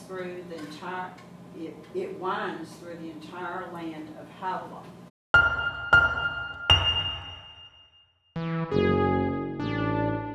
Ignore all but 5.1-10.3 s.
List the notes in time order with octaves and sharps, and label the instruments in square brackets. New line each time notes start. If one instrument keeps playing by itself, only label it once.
[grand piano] F6
F6
F7
[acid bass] E3
[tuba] F#1 [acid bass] G#4
[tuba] A1 [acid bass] D4